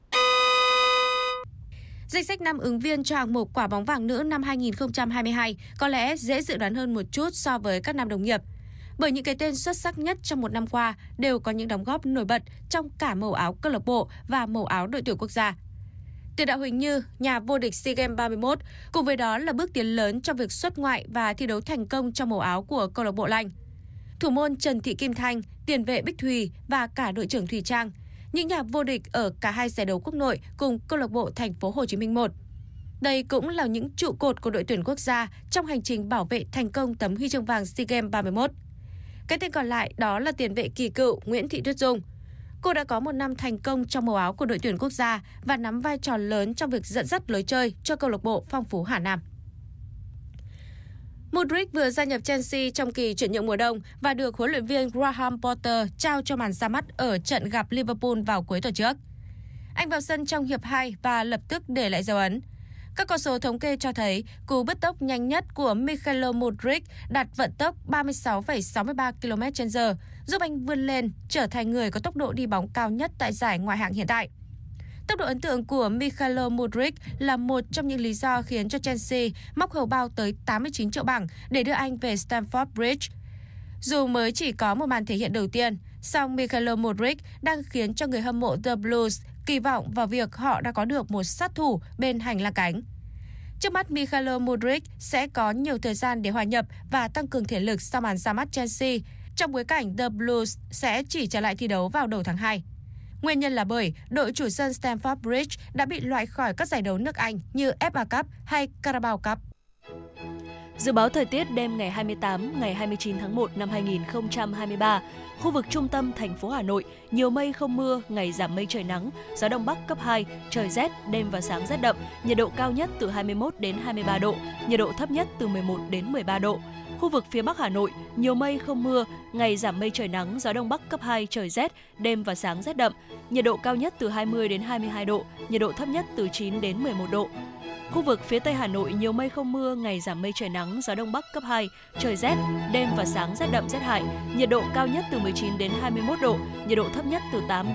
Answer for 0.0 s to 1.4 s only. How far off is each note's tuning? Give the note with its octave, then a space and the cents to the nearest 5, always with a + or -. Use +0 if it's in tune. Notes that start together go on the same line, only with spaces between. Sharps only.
B4 +35 D#6 +0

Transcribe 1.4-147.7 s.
Danh sách năm ứng viên cho hạng mục quả bóng vàng nữ năm 2022 có lẽ dễ dự đoán hơn một chút so với các năm đồng nghiệp– bởi những cái tên xuất sắc nhất trong một năm qua đều có những đóng góp nổi bật trong cả màu áo câu lạc bộ và màu áo đội tuyển quốc gia. Tiền đạo Huỳnh Như, nhà vô địch SEA Games 31, cùng với đó là bước tiến lớn trong việc xuất ngoại và thi đấu thành công trong màu áo của câu lạc bộ Lanh. Thủ môn Trần Thị Kim Thanh, tiền vệ Bích Thùy và cả đội trưởng Thùy Trang, những nhà vô địch ở cả hai giải đấu quốc nội cùng câu lạc bộ Thành phố Hồ Chí Minh 1. Đây cũng là những trụ cột của đội tuyển quốc gia trong hành trình bảo vệ thành công tấm huy chương vàng SEA Games 31. Cái tên còn lại đó là tiền vệ kỳ cựu Nguyễn Thị Tuyết Dung. Cô đã có một năm thành công trong màu áo của đội tuyển quốc gia và nắm vai trò lớn trong việc dẫn dắt lối chơi cho câu lạc bộ phong phú Hà Nam. Mudrik vừa gia nhập Chelsea trong kỳ chuyển nhượng mùa đông và được huấn luyện viên Graham Potter trao cho màn ra mắt ở trận gặp Liverpool vào cuối tuần trước. Anh vào sân trong hiệp 2 và lập tức để lại dấu ấn. Các con số thống kê cho thấy cú bứt tốc nhanh nhất của Mikhailo Modric đạt vận tốc 36,63 km/h, giúp anh vươn lên trở thành người có tốc độ đi bóng cao nhất tại giải ngoại hạng hiện tại. Tốc độ ấn tượng của Mikhailo Mudrik là một trong những lý do khiến cho Chelsea móc hầu bao tới 89 triệu bảng để đưa anh về Stamford Bridge. Dù mới chỉ có một màn thể hiện đầu tiên, song Mikhailo Mudrik đang khiến cho người hâm mộ The Blues kỳ vọng vào việc họ đã có được một sát thủ bên hành lang cánh. Trước mắt Mikhailo Mudrik sẽ có nhiều thời gian để hòa nhập và tăng cường thể lực sau màn ra mắt Chelsea, trong bối cảnh The Blues sẽ chỉ trở lại thi đấu vào đầu tháng 2. Nguyên nhân là bởi đội chủ sân Stamford Bridge đã bị loại khỏi các giải đấu nước Anh như FA Cup hay Carabao Cup. Dự báo thời tiết đêm ngày 28, ngày 29 tháng 1 năm 2023, khu vực trung tâm thành phố Hà Nội nhiều mây không mưa, ngày giảm mây trời nắng, gió đông bắc cấp 2, trời rét, đêm và sáng rét đậm, nhiệt độ cao nhất từ 21 đến 23 độ, nhiệt độ thấp nhất từ 11 đến 13 độ. Khu vực phía Bắc Hà Nội, nhiều mây không mưa, ngày giảm mây trời nắng, gió đông bắc cấp 2, trời rét, đêm và sáng rét đậm, nhiệt độ cao nhất từ 20 đến 22 độ, nhiệt độ thấp nhất từ 9 đến 11 độ. Khu vực phía Tây Hà Nội nhiều mây không mưa, ngày giảm mây trời nắng, gió đông bắc cấp 2, trời rét, đêm và sáng rét đậm rét hại, nhiệt độ cao nhất từ 19 đến 21 độ, nhiệt độ thấp nhất từ 8